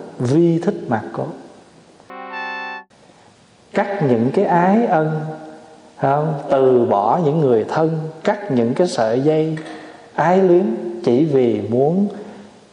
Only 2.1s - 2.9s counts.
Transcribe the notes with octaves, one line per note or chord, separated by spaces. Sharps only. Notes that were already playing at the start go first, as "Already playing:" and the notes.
Already playing: G3 C4 F#4
A5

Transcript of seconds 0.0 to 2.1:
vi thích mà có